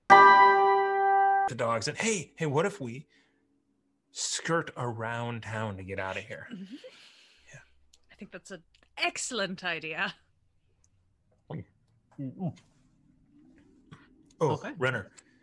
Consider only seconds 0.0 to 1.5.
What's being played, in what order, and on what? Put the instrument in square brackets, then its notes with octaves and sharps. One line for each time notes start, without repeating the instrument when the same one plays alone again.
[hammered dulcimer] G4 B5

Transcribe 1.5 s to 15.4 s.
the dogs. And hey, hey, what if we skirt around town to get out of here? Yeah. I think that's an excellent idea. Oh, Okay. Renner,